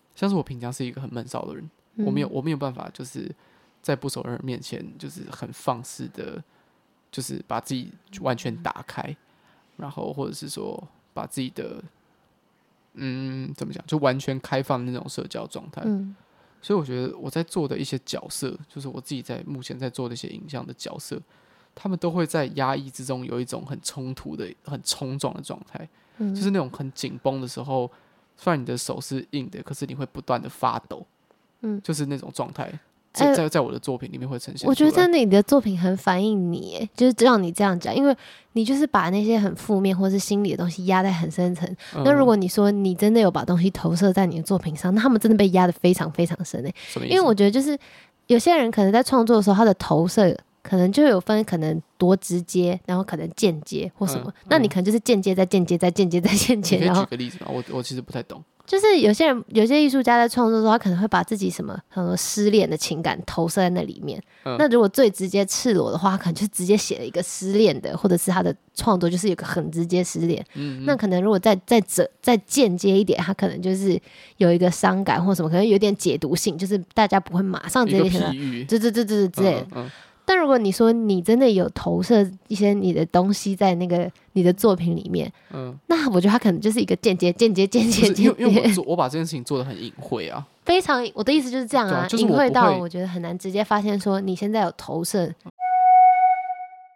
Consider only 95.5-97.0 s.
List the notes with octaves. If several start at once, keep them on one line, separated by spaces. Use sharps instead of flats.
F#5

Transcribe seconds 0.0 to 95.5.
像是我平常是一个很闷骚的人，我没有我没有办法就是。在不熟人面前，就是很放肆的，就是把自己完全打开，然后或者是说把自己的，嗯，怎么讲，就完全开放的那种社交状态。嗯。所以我觉得我在做的一些角色，就是我自己在目前在做的一些影像的角色，他们都会在压抑之中有一种很冲突的、很冲撞的状态。嗯。就是那种很紧绷的时候，虽然你的手是硬的，可是你会不断的发抖。嗯。就是那种状态。在在在我的作品里面会呈现。我觉得你的作品很反映你，就是让你这样讲，因为你就是把那些很负面或是心理的东西压在很深层。嗯、那如果你说你真的有把东西投射在你的作品上，那他们真的被压得非常非常深诶。因为我觉得就是有些人可能在创作的时候，他的投射。可能就有分，可能多直接，然后可能间接或什么。嗯嗯、那你可能就是间接在间接在间接在间接。然后举个例子吧，我我其实不太懂。就是有些人，有些艺术家在创作的时候，他可能会把自己什么很多失恋的情感投射在那里面。嗯、那如果最直接赤裸的话，他可能就直接写了一个失恋的，或者是他的创作就是有个很直接失恋。嗯，嗯。那可能如果再再折再间接一点，他可能就是有一个伤感或什么，可能有点解读性，就是大家不会马上直接想到。对对对对对之类的。嗯嗯但如果你说你真的有投射一些你的东西在那个你的作品里面，嗯，那我觉得他可能就是一个间接、间接、间接、间接。因为我做我把这件事情做的很隐晦啊，非常我的意思就是这样啊，隐晦到我觉得很难直接发现说你现在有投射